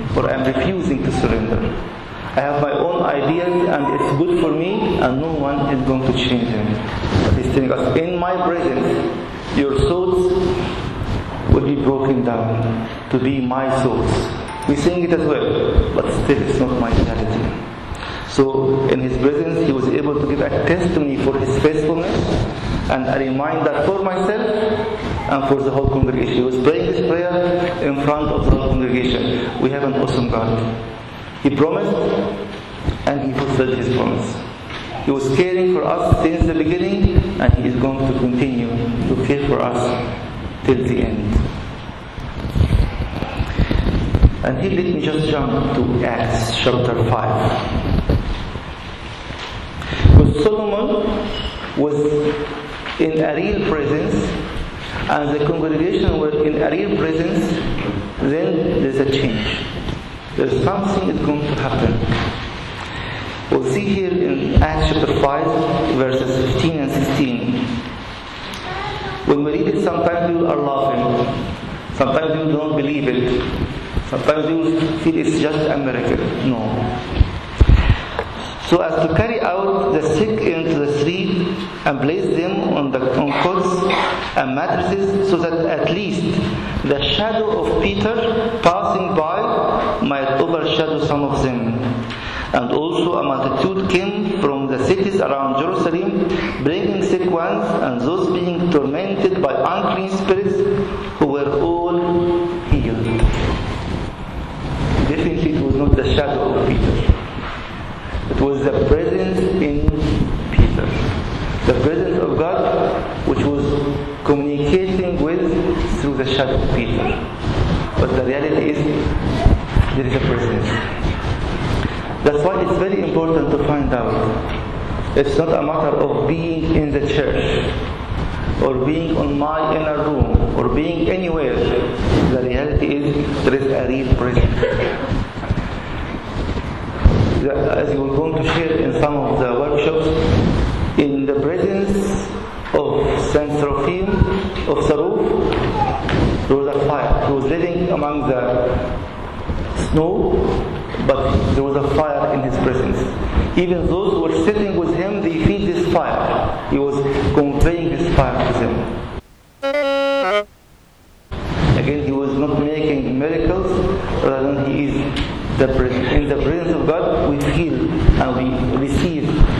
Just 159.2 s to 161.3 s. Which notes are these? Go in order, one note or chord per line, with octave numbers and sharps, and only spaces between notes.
C#4
D4
C#4
F#3
G#3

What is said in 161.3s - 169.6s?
Again, he was not making miracles, rather than he is the in the presence of God. We feel and we receive